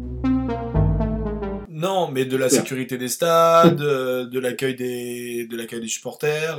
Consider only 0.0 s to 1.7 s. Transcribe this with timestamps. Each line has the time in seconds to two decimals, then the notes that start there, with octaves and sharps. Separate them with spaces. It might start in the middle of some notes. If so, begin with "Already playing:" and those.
Already playing: C2 B2
0.24 C4
0.48 A#3
0.74 A1 G2 D#3 A3
1.00 A3
1.25 G#3
1.42 G3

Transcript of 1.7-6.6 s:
Non, mais de la sécurité des stades, de l'accueil des, de l'accueil des supporters.